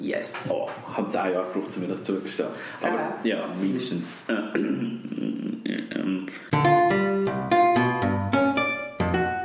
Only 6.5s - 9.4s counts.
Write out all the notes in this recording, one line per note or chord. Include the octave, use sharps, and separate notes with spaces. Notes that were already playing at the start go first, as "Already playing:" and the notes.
D3
F4
G3
C2
F4
B2
G2
C#4
D5
F2
F#4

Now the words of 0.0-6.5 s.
Yes. Oh, ich habe zehn Jahre gebraucht, um mir das zugestehen. Aber ja, mindestens. Äh, ähm,